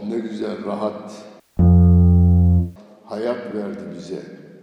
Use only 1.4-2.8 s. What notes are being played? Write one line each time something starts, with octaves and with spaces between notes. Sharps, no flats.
F2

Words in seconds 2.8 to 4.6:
hayat verdi bize.